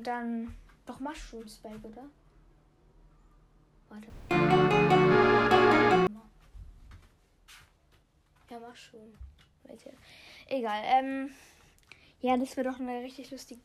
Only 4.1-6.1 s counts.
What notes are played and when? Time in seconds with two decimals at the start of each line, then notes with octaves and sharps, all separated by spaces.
4.31 D2 D3 F3 F4
4.50 F#4
4.71 D2 D3 F3 G#4
4.90 F#4
5.11 A#2 G#3 D4 F4 G#4
5.51 A#2 G#3 D4 F4 F#4 G#4
5.71 D#4
5.91 F3 F#4